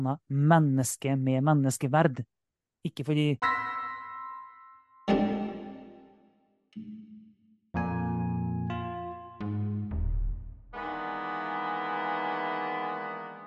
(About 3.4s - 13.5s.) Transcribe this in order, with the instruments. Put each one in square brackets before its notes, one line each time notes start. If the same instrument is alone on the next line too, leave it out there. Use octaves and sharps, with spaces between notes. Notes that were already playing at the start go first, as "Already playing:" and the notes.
[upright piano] B5 C6 E6 A#6 B6
[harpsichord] D3 D#3 F3 G3 C4 D4
[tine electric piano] F2 A#2 G#5
F4
[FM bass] G#2
D#1
[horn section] D#3 E3 G#3 A#3 B3 D4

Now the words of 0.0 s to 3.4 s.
annet menneske med menneskeverd. Ikke fordi